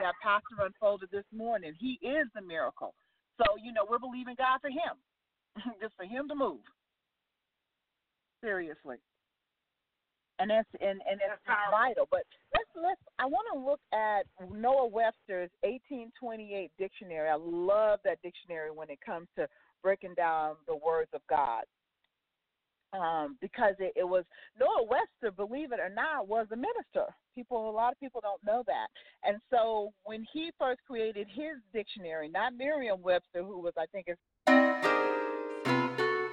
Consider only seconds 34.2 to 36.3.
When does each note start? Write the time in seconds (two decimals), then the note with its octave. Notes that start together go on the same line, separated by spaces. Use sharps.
34.47 C4 E4 D5 D#5 F#5 G5
34.82 D4 D#4 G4 G#4 A#4 C5
35.65 C3 A3 B3 F4 B4
35.98 F#4 A4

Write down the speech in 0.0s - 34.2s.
that pastor unfolded this morning. He is the miracle. So you know, we're believing God for him, just for him to move. Seriously and that's and and it's vital. But let's let's. I want to look at Noah Webster's 1828 dictionary. I love that dictionary when it comes to breaking down the words of God. Um, because it, it was Noah Webster, believe it or not, was a minister. People, a lot of people don't know that. And so when he first created his dictionary, not Merriam-Webster, who was I think is